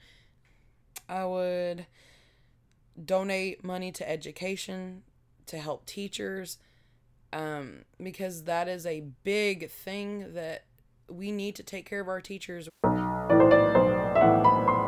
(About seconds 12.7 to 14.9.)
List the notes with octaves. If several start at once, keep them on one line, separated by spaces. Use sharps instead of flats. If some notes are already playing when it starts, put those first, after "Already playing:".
B1
A2 E3 D5
C5
D5
B1 C5
E5
A2 E3 F#5
B5
C6